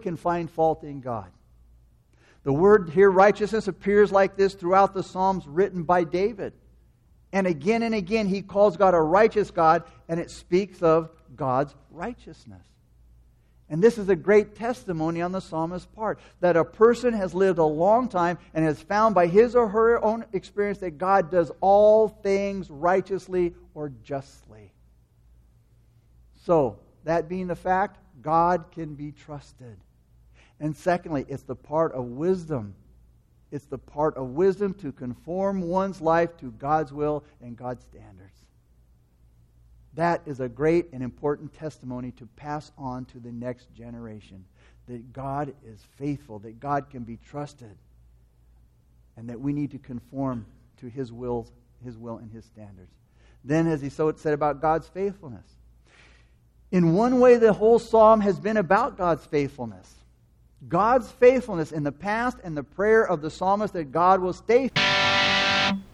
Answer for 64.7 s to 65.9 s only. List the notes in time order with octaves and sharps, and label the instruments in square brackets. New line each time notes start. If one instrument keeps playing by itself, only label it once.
[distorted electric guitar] G3 B3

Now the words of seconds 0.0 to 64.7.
can find fault in God. The word here, righteousness, appears like this throughout the Psalms written by David. And again and again, he calls God a righteous God, and it speaks of God's righteousness. And this is a great testimony on the psalmist's part that a person has lived a long time and has found by his or her own experience that God does all things righteously or justly. So, that being the fact, God can be trusted. And secondly, it's the part of wisdom. It's the part of wisdom to conform one's life to God's will and God's standards. That is a great and important testimony to pass on to the next generation that God is faithful, that God can be trusted, and that we need to conform to His will, His will and His standards. Then, as he so said about God's faithfulness, in one way, the whole psalm has been about God's faithfulness. God's faithfulness in the past and the prayer of the psalmist that God will stay